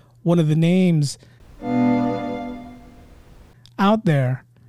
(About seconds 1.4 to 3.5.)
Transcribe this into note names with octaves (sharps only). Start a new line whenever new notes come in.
B2 G#3 B3 D4 F5